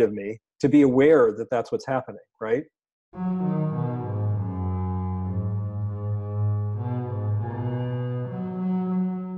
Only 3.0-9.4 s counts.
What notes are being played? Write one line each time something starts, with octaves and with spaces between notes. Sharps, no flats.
F#3
D#3
B2
G#2
F#2
G#2
G#2
G#2
G#2
B2
G#2
B2
F#3
F#3
F#3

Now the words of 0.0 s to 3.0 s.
of me to be aware that that's what's happening right?